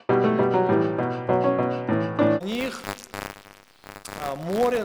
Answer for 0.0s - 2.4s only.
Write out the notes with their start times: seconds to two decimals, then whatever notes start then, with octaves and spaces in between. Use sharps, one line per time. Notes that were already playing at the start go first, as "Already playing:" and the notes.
0.09 B2 G3
0.24 A3
0.39 B2 G3
0.54 F#3
0.69 A2 E3 G3
0.98 B2
1.29 B2 F#3
1.44 C#4
1.58 B2
1.88 A2 E3
2.19 A2 E3 D4